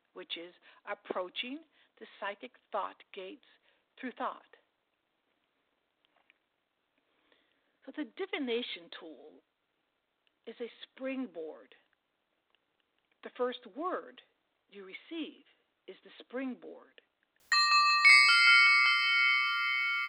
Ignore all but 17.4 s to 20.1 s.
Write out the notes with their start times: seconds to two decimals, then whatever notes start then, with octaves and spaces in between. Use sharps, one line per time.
17.52 D6 A#6
17.71 D6
17.90 D6
18.05 C#7
18.09 D6 C7
18.29 F6
18.47 F6
18.67 F6
18.86 F6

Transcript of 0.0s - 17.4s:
which is approaching the psychic thought gates through thought. So the divination tool is a springboard. The first word you receive is the springboard,